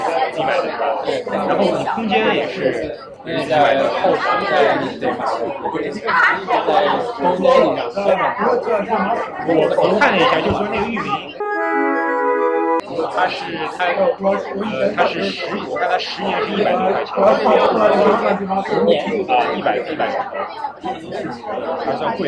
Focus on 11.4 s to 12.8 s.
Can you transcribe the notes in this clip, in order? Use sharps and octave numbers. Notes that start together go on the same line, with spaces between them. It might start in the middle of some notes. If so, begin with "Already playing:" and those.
Already playing: G#4
E4 G#6
F#6
C#4
B4 G#6
F#6
G#4
E4
D6
B4 G#5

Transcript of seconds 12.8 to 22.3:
它是它呃它是十，我看它十年是一百多块钱，十年啊一百一百多块钱，还算贵。